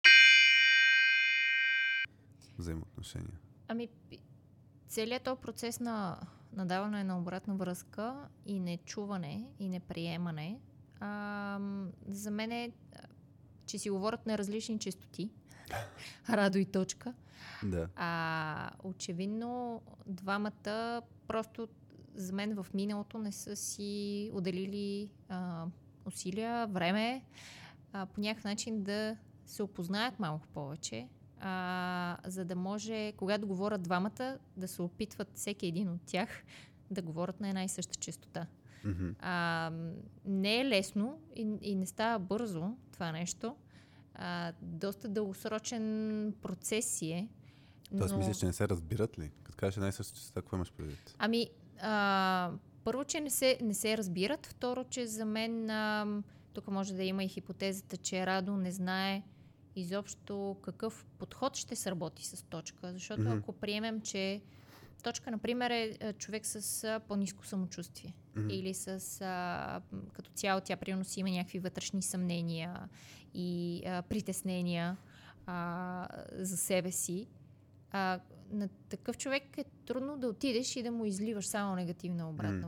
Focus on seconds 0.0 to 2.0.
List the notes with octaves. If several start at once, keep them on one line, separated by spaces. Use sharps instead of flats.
G6 A#6 C7 D7 D#7 F#7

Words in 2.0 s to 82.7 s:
взаимоотношения? Ами, целият този процес на, на даване на обратна връзка и нечуване и неприемане, а, за мен е, че си говорят на различни частоти. Радо и точка. Да. А очевидно двамата просто за мен в миналото не са си отделили а, усилия, време, а, по някакъв начин да се опознаят малко повече, а, за да може, когато говорят двамата, да се опитват всеки един от тях да говорят на една и съща частота. Мгм. А, не е лесно и, и не става бързо това нещо. А, доста дългосрочен процес е. Тоест, но- мислиш, че не се разбират ли? Като кажеш една и съща какво имаш предвид? Ами, а, първо, че не се, не се разбират. Второ, че за мен а, тук може да има и хипотезата, че Радо не знае изобщо какъв подход ще сработи с точка. Защото Мгм. ако приемем, че точка, например, е а, човек с по-низко самочувствие Мгм. или с а, като цяло тя примерно си има някакви вътрешни съмнения и а, притеснения а, за себе си, а, на такъв човек е трудно да отидеш и да му изливаш само негативна обратна